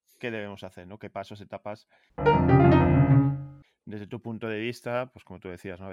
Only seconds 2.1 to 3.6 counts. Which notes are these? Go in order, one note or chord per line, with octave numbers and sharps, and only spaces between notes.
G1
A#4
F2
C#3 G4
F4
F2
D#4
G1
C#3
C#3